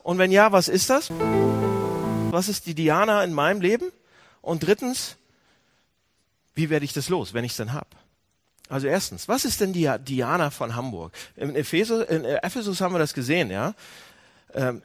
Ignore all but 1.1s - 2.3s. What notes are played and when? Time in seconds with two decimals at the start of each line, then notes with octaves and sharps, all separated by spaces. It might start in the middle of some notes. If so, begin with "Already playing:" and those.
Already playing: E3
1.20 A2 A4
1.33 G4
1.42 C4
1.62 G3 A4
1.83 E3
2.03 A2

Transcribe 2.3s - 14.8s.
Was ist die Diana in meinem Leben? Und drittens, wie werde ich das los, wenn ich es denn hab? Also erstens, was ist denn die Diana von Hamburg? In, Ephesus, in Ephesus haben wir das gesehen, ja. Ähm,